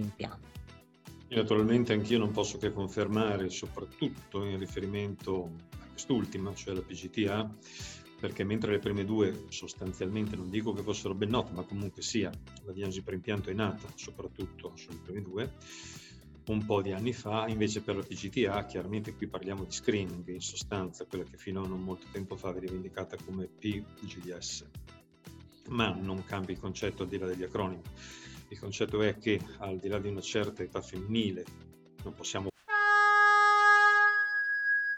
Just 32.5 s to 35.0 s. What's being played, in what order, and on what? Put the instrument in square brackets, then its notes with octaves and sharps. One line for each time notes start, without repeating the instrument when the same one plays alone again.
[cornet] G#4 [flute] G#6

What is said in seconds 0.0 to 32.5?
impianto. Naturalmente anch'io non posso che confermare, soprattutto in riferimento a quest'ultima, cioè la PGTA, perché mentre le prime due sostanzialmente non dico che fossero ben note, ma comunque sia, la diagnosi per impianto è nata soprattutto sulle prime due, un po' di anni fa, invece per la PGTA chiaramente qui parliamo di screening, in sostanza quella che fino a non molto tempo fa veniva indicata come PGDS, ma non cambia il concetto al di là degli acronimi. Il concetto è che al di là di una certa età femminile, non possiamo